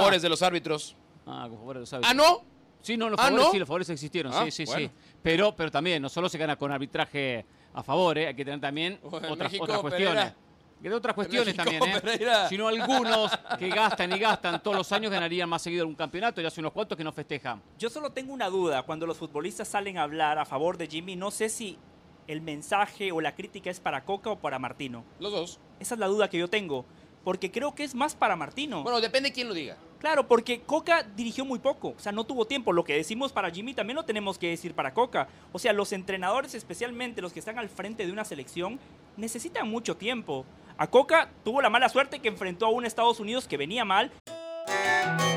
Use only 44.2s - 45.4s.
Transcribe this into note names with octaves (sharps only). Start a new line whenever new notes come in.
E4
G3 B3 F#4 G#5
F4 F#4 F#5 A5
B2 E3 F#5
B2 C4 C#5 D#5 C#6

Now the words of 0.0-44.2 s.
favores de los árbitros. Ah, con favores, lo sabes. Ah, ¿no? Sí, no, los Ah, favores ¿no? sí, los favores existieron, Ah, sí, sí, bueno. sí. Pero, pero también, no solo se gana con arbitraje a favor, ¿eh? hay que tener también Bueno, otras, México, otras cuestiones. Pereira. Que de otras cuestiones México, también, ¿eh? Pereira. Sino algunos que gastan y gastan todos los años ganarían más seguido un campeonato y hace unos cuantos que no festejan. Yo solo tengo una duda. Cuando los futbolistas salen a hablar a favor de Jimmy, no sé si el mensaje o la crítica es para Coca o para Martino. Los dos. Esa es la duda que yo tengo. Porque creo que es más para Martino. Bueno, depende de quién lo diga. Claro, porque Coca dirigió muy poco, o sea, no tuvo tiempo. Lo que decimos para Jimmy también lo tenemos que decir para Coca. O sea, los entrenadores, especialmente los que están al frente de una selección, necesitan mucho tiempo. A Coca tuvo la mala suerte que enfrentó a un Estados Unidos que venía mal,